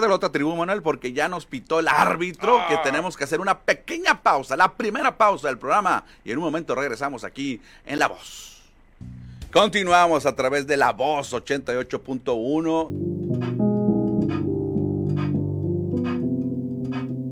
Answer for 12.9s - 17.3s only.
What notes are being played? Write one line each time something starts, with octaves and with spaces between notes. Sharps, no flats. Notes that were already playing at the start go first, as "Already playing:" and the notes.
Already playing: G1 G2
F3
B2
G#3
C2
G1
G3
G1
D3
G2
F3
B3
C3
B3
C3
C3